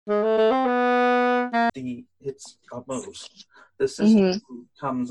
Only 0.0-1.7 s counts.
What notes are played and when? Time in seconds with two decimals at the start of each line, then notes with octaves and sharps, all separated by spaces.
0.09 G#3
0.23 A3
0.38 A3
0.51 C4
0.66 B3
1.53 A#3